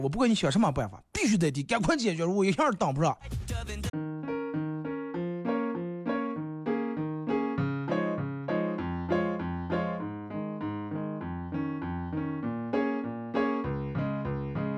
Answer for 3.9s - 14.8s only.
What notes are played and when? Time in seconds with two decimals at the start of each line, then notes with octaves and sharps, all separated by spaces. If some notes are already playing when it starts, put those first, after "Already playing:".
3.93 D#3
4.23 C#4 A#4
4.54 D#3
4.85 C#4 A#4
5.14 F3
5.45 A#3 C#4 A#4 C#5
5.75 F3
6.06 A#3 C#4 A#4 C#5
6.36 D#3
6.66 A#3 C#4 G#4
6.97 D#3
7.27 A#3 C#4 G#4
7.58 C#3
7.88 F3 G#3 D#4 C#5
8.18 C#3
8.48 F3 G#3 D#4 C#5
8.78 F2
9.09 F3 G#3 F4 C#5
9.39 F2
9.70 F3 G#3 F4 C#5
10.00 G#2
10.30 D#3 G#3
10.61 G#2
10.91 D#3 G#3
11.21 F2
11.52 D#3 C#4
11.82 F2
12.12 D#3 C#4
12.43 A#2
12.73 A#3 C#4 G#4 C#5
13.04 A#2
13.34 A#3 C#4 G#4 C#5
13.64 C#2
13.95 C#3 G#3
14.25 C#2
14.55 C#3 G#3